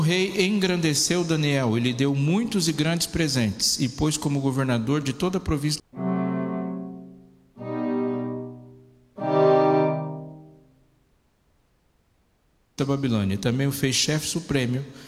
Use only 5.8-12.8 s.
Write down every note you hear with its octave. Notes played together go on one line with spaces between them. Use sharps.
C3 F#3 A3
B2 G3 D#4
C3 D#3 G3 D#4 G4